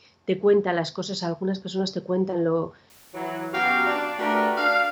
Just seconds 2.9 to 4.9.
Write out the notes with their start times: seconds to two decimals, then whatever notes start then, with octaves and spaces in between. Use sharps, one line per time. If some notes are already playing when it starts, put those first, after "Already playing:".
3.14 E3 F#3
3.54 F#2 B3 F#4 G4 A#4 F5
3.86 D4
4.19 A3 D4 F#4 G4 A#4 B4
4.57 D4 F5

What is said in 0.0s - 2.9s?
te cuenta las cosas, algunas personas te cuentan lo,